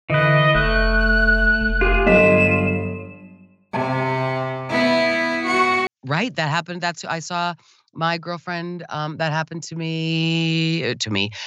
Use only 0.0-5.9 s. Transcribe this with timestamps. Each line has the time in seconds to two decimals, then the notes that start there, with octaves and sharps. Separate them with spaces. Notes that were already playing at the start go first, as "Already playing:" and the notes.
0.10 D3 E3 B4 D#5
0.55 F1 A3 F#6
1.60 F1
1.81 F4 G4 G#4
2.06 G1 F#3 D#5 B6 E7
3.73 C3
4.70 B3 E4
5.47 F#4